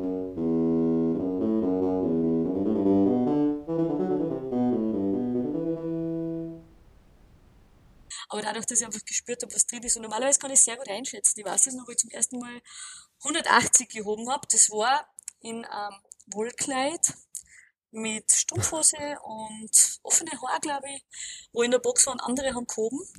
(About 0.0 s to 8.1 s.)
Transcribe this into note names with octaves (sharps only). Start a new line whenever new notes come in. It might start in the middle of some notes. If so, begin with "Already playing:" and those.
Already playing: F#2
E2
G2
F#2
A2
F#2
F#2
E2
E2
F#2
G2
A2
G2
G2
B2
D3
E3
E3
D3
F#3
D3
E3
C3
B2
A2
G2
B2
B2
D3
E3
E3
E3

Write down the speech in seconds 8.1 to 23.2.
Aber dadurch, dass ich einfach gespürt habe, was drin ist. Und normalerweise kann ich sehr gut einschätzen. Ich weiß das noch, wo ich zum ersten Mal 180 gehoben habe. Das war in einem Wollkleid mit Strumpfhose und offene Haare, glaube ich, wo in der Box waren, andere haben gehoben